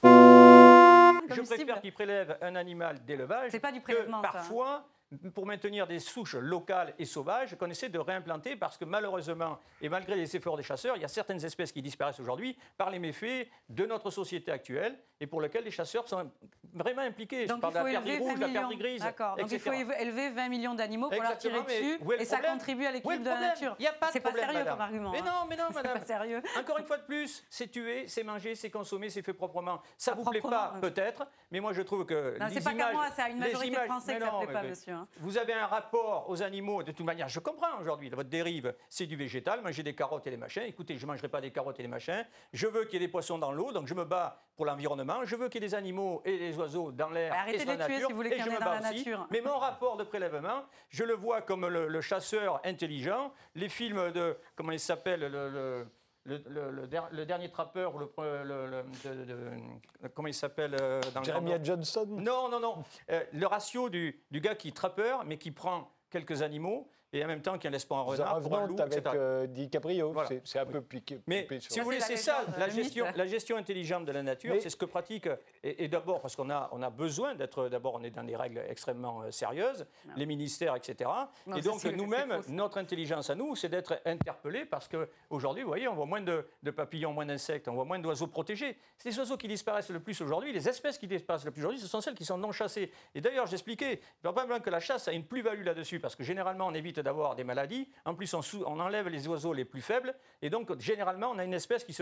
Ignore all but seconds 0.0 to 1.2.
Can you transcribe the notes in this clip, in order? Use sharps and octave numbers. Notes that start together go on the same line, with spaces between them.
B2 F4